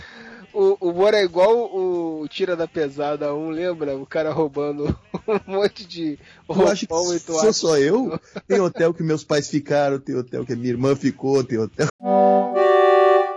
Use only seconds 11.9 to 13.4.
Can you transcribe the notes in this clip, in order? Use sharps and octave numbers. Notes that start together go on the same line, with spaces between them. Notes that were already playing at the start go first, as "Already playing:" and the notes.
G3 B3
F#4 G4 D5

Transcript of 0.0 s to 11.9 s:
O, o Bora é igual o, Tira da Pesada 1, lembra? O cara roubando um monte de Eu acho que roupão sou só eu. Tem hotel que meus pais ficaram, tem hotel que a minha irmã ficou, tem hotel